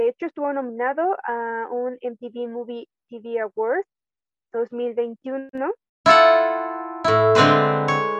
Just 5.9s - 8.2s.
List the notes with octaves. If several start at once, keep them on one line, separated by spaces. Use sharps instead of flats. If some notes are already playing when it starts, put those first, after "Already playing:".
E4 F4 A4 F#5
A2 E4
D3 G#3 C4 D4 B4 C5
C#5